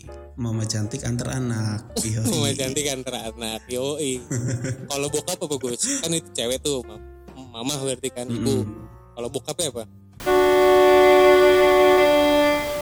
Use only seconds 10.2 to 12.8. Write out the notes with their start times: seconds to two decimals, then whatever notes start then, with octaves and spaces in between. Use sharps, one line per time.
10.27 D4 F#4
11.98 D4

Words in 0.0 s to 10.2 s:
Mama cantik antar anak. Mama cantik antara anak. Yoi. Kalau bokap apa Gus? Kan itu cewek tuh. mam- Mama berarti kan ibu. Kalau bokapnya apa?